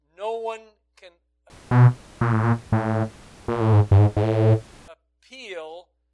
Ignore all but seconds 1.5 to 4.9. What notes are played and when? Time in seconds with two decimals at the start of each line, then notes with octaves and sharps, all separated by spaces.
1.71 B2
2.21 A#2
2.32 A2
2.43 A#2
2.72 A2
3.48 A#2
3.61 A2
3.73 G#2
3.91 G2
3.99 G#2
4.17 G#2
4.23 A2